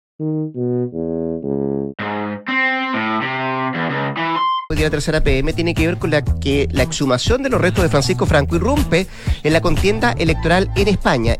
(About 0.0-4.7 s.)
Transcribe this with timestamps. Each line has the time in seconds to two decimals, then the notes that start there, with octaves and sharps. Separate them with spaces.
0.19 D#3
0.55 B2
0.93 E2
1.43 C#2
2.00 G#2
2.48 C4
2.94 A2
3.22 C3
3.75 E2
3.90 C#2
4.17 E3
4.36 C6